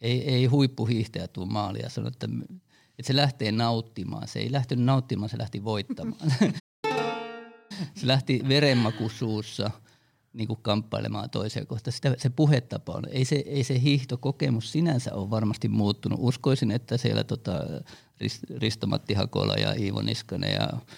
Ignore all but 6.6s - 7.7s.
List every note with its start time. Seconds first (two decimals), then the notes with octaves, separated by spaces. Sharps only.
6.84 A4
6.91 C4
6.97 A#3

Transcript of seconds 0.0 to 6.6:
Ei, ei huippuhiihtäjä tuu maali ja sano, että, että se lähtee nauttimaan. Se ei lähtenyt nauttimaan, se lähti voittamaan.